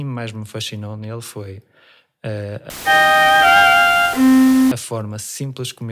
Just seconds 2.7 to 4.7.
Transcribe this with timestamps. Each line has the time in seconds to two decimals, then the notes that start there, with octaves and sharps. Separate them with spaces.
2.87 D#5 G5
3.44 F5
4.15 C4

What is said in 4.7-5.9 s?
a forma simples como